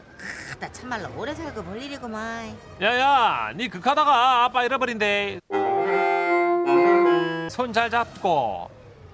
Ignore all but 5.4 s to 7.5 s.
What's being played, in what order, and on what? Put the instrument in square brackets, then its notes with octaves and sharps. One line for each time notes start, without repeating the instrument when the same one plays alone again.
[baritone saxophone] G#2 [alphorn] G4
[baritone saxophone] A#2
F3
G3
[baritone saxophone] F3 [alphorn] G4
[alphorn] F4
[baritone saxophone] C#3 [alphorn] F4
[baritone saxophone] F3
G3
F3
E3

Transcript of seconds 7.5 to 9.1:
손 잘 잡고.